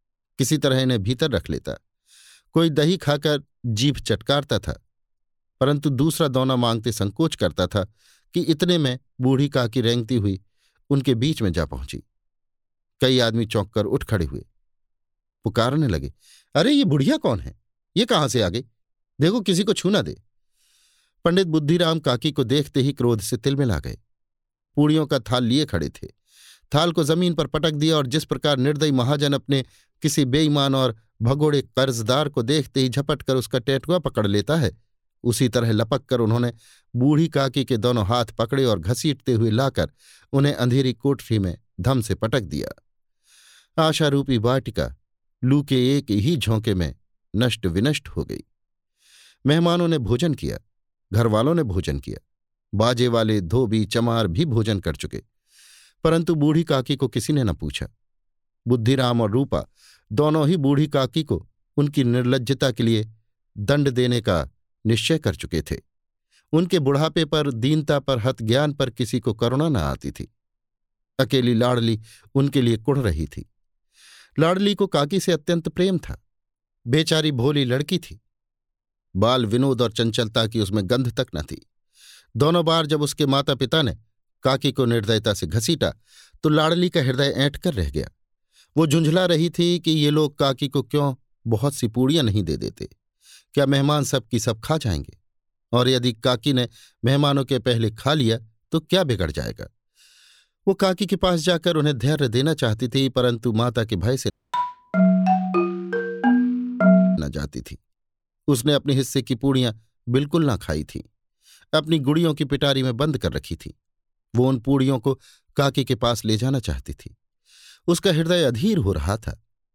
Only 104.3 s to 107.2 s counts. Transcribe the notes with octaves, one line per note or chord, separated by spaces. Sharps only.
B5
F#3
F#5
F4
A#4
B3
F#3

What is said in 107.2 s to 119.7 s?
न जाती थी। उसने अपने हिस्से की पूड़ियाँ बिल्कुल ना खाई थी। अपनी गुड़ियों की पिटारी में बंद कर रखी थी। वो उन पूड़ियों को काकी के पास ले जाना चाहती थी। उसका हृदय अधीर हो रहा था।